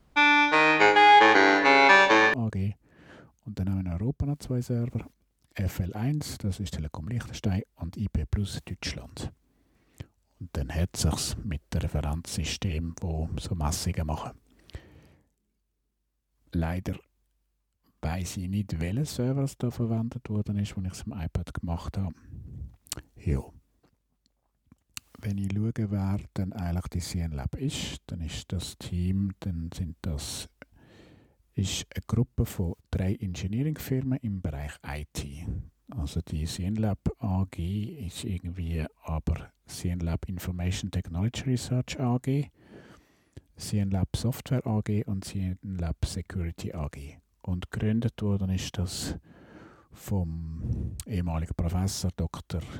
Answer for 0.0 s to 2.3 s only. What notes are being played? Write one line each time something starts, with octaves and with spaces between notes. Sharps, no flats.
D4
D#3
G#2
G#4
A2
G2
C#3
G3
A2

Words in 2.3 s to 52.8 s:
AG. Und dann haben wir in Europa noch zwei Server, FL1, das ist Telekom Liechtenstein, und IP Plus Deutschland. Und dann hat es mit dem Referenzsystem, wo so Messungen machen. Leider weiß ich nicht, welcher Server es da verwendet worden ist, als ich es am iPad gemacht habe. Ja. Wenn ich schaue, wer dann eigentlich die CNLab ist, dann ist das Team, dann sind das ist eine Gruppe von drei Engineering-Firmen im Bereich IT. Also die CNLab AG ist irgendwie aber CNLab Information Technology Research AG, CNLab Software AG und CNLab Security AG. Und gegründet worden ist das vom ehemaligen Professor Dr.